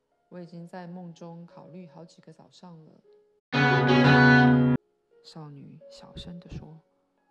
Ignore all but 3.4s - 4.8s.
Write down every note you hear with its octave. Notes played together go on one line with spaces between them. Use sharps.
C#3 B3
B2
B2 C#4
C#3 B3